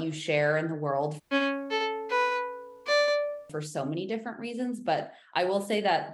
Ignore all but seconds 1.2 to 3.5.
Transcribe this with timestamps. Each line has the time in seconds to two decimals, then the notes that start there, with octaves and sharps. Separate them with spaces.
1.31 C#4
1.70 A4
2.10 B4
2.87 D5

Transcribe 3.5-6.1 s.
for so many different reasons. But I will say that